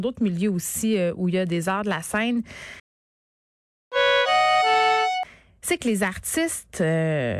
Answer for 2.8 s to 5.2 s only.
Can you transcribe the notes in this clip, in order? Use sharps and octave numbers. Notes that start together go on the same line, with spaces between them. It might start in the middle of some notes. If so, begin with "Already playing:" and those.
B4 C#5
D#5 F#5
A4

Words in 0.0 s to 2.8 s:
d'autres milieux aussi où il y a des arts de la scène,